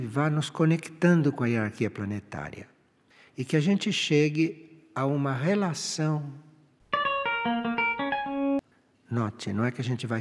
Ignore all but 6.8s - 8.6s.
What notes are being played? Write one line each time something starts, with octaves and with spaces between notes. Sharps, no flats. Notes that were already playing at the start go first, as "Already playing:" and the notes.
D5
C#5
A#4
A#3
A#3
A#4
C#4
G#5
C#4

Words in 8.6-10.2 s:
Note, não é que a gente vai